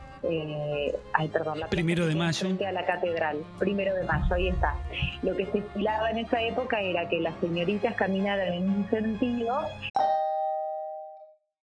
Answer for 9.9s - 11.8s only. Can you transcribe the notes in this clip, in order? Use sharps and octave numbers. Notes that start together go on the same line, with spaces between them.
D#5 G5